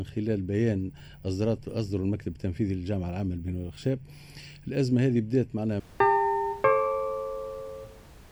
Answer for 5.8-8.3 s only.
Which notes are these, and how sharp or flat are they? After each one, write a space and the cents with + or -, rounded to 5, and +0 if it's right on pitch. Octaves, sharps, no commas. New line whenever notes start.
G4 +30 A#5 -45
A4 +0 C5 +45 D6 -15